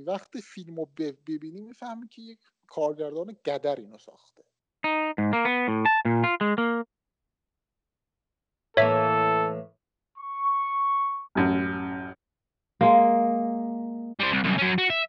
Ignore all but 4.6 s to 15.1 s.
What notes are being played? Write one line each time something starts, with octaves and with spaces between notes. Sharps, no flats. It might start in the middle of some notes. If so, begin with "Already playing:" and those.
D#4
G#2
A#3
B3
A2
A5
A#2
F4
G#3
A#3
A2 E3 A#3 A4 C#5 E5
C#6
A1 F#2
G#3 A#3
G3 C5
C2
C2 F#2
F#3 C#4
F#4
E5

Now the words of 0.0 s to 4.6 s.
وقتی فیلم رو ببینی می‌فهمی که یک کارگردان گدر اینو ساخته.